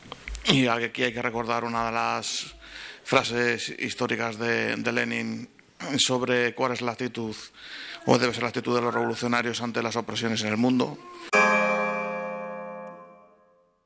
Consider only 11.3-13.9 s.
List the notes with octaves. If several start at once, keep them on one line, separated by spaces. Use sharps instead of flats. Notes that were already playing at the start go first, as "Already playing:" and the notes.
F2 G#3 G4 G#4 D6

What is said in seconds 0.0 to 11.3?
y, aquí hay que recordar una de las frases históricas de, de Lenin sobre cuál es la actitud o debe ser la actitud de los revolucionarios ante las opresiones en el mundo,